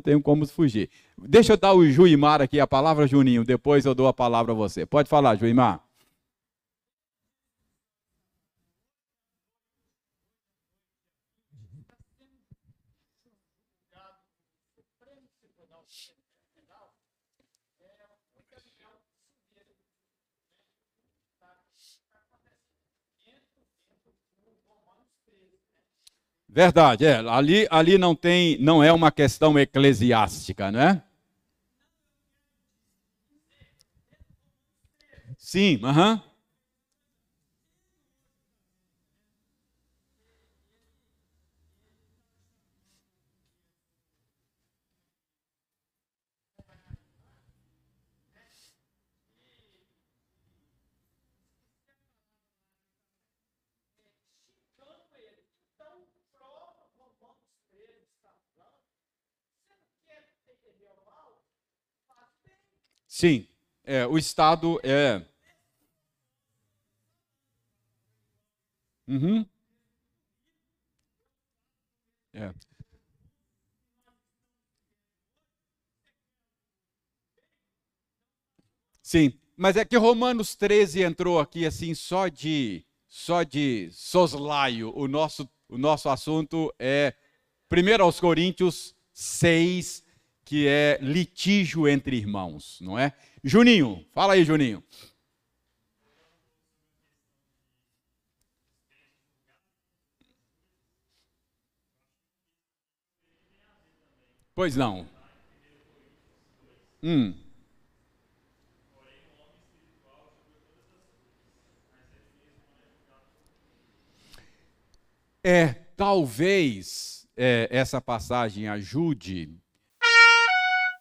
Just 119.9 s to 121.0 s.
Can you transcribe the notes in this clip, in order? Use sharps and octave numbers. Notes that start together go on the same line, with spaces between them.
A#4
F#5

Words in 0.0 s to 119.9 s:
temos como fugir. Deixa eu dar o Juimar aqui a palavra, Juninho, depois eu dou a palavra a você. Pode falar, Juimar. Verdade, é. Ali, ali não tem, não é uma questão eclesiástica, não é? Sim, aham. Sim, é, o Estado é. Uhum. É. Sim, mas é que Romanos 13 entrou aqui assim só de só de soslaio. O nosso o nosso assunto é 1 aos Coríntios 6 que é litígio entre irmãos, não é? Juninho, fala aí, Juninho. Pois não. Hum. É, talvez é, essa passagem ajude